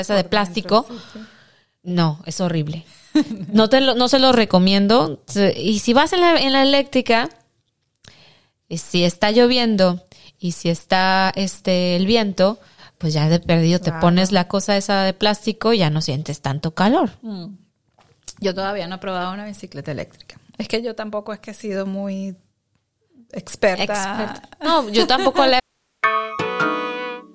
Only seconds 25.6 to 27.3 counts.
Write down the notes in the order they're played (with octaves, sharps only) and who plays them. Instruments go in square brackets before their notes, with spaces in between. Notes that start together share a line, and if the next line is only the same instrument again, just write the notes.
[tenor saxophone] A3 [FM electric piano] C#6 D#6 [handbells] G6 A6 C#7
[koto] F#3 A4 F#5 [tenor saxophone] B3
[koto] A3 D4 D#4 [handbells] F6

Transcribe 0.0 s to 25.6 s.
esa de plástico. No, es horrible. No, te lo, no se lo recomiendo. Y si vas en la, en la eléctrica, si está lloviendo y si está este el viento, pues ya de perdido te pones la cosa esa de plástico y ya no sientes tanto calor. Mm. Yo todavía no he probado una bicicleta eléctrica. Es que yo tampoco es que he sido muy experta. No, yo tampoco la